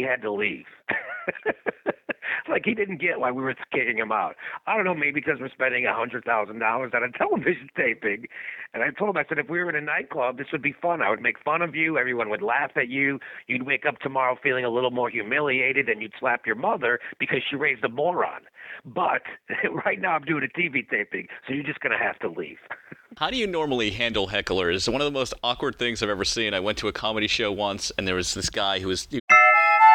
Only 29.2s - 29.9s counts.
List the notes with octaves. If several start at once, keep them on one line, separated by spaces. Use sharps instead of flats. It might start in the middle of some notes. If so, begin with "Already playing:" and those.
D#5 F#5 E6 A6 C7 E7
E5 G#5
F#5 A5